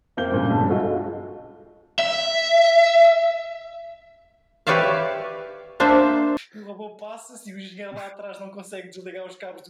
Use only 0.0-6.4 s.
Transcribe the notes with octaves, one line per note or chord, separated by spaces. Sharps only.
F1 A#3 C4 G6 G7
G2 A#2 C#3
B1 G2
G#3 D#4 F4 F#4 A4
E5
G4 B4 C#5 D5 E5 F5
A#3 D4 C5 E5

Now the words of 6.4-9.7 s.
e o robô passa-se e o engenheiro lá atrás não consegue desligar os cabos do